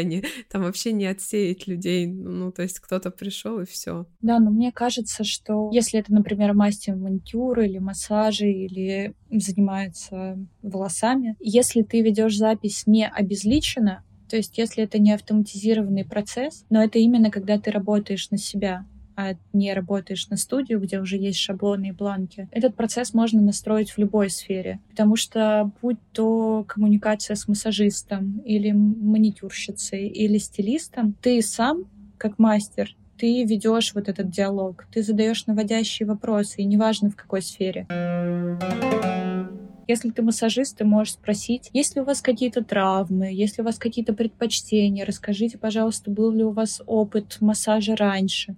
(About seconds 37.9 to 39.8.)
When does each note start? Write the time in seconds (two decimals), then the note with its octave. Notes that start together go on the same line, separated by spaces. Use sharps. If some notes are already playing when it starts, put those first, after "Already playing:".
Already playing: F3
38.61 F#3
38.71 A#3
38.82 C4
38.91 A3
39.02 F#3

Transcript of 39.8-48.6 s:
Если ты массажист, ты можешь спросить, есть ли у вас какие-то травмы, есть ли у вас какие-то предпочтения, расскажите, пожалуйста, был ли у вас опыт массажа раньше.